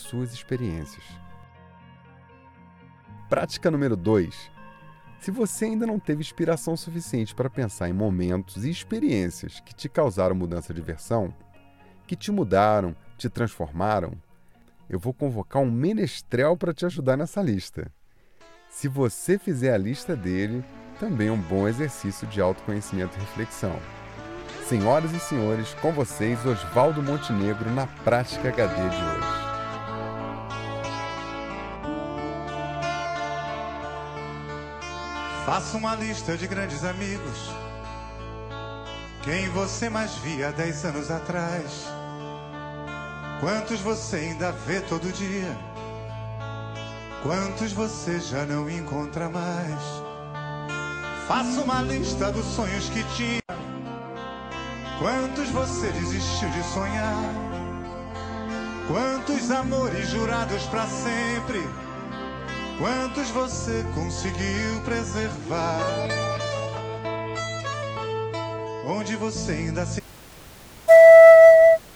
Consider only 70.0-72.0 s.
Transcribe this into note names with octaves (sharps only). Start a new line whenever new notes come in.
E5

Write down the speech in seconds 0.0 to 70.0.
suas experiências. Prática número 2. Se você ainda não teve inspiração suficiente para pensar em momentos e experiências que te causaram mudança de versão, que te mudaram, te transformaram, eu vou convocar um menestrel para te ajudar nessa lista. Se você fizer a lista dele, também é um bom exercício de autoconhecimento e reflexão. Senhoras e senhores, com vocês Oswaldo Montenegro na Prática HD de hoje. Faça uma lista de grandes amigos. Quem você mais via dez anos atrás? Quantos você ainda vê todo dia? Quantos você já não encontra mais? Faça uma lista dos sonhos que tinha. Quantos você desistiu de sonhar? Quantos amores jurados para sempre? Quantos você conseguiu preservar? Onde você ainda se